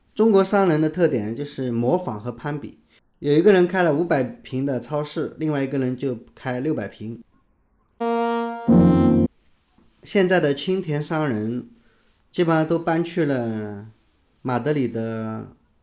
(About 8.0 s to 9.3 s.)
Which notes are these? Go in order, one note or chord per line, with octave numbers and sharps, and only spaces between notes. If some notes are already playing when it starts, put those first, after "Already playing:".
Already playing: A#3
F#1 F2 D#3 A#3 C4